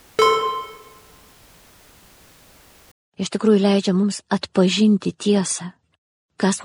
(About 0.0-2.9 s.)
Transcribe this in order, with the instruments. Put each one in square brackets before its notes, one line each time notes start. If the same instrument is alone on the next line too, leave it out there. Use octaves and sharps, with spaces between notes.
[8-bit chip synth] A4 C6